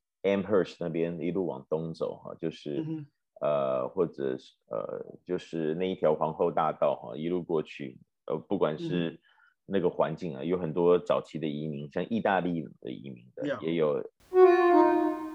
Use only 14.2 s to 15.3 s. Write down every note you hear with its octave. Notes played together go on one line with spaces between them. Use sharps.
F#4
F4
D#4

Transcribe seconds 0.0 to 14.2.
Amherst 那边一路往东走哈，就是。嗯呃，或者是呃，就是那一条皇后大道哈，一路过去，呃，不管是那个环境啊，有很多早期的移民，像意大利的移民的，也有